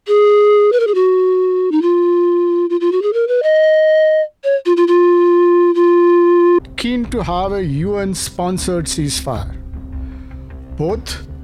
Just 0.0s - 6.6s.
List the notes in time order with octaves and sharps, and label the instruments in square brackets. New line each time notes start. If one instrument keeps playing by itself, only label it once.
[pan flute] G#4
B4
A#4
G#4
F#4
D#4
F4
F4
F4
F#4
G#4
A#4
B4
D#5
C#5
F4
F4
F4
F4